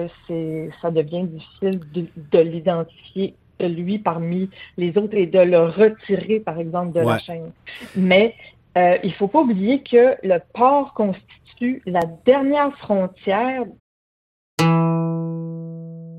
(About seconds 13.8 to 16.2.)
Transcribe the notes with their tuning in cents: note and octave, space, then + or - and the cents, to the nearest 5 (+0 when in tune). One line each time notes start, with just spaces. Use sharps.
E3 +0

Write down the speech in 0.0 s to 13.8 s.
c'est ça devient difficile de l'identifier lui parmi les autres et de le retirer, par exemple, de la chaîne. Mais euh, il ne faut pas oublier que le port constitue la dernière frontière